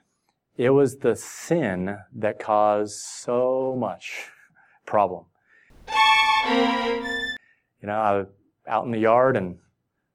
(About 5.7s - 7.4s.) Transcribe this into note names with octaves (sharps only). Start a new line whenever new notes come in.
A5 C#6 D6
A#3 C4 A#4 B5
A6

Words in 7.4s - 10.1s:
You know, I out in the yard and